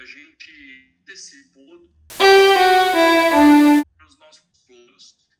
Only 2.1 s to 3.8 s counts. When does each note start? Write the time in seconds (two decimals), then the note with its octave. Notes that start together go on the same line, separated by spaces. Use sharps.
2.20 G4
2.58 F#4
2.96 E4
3.34 D4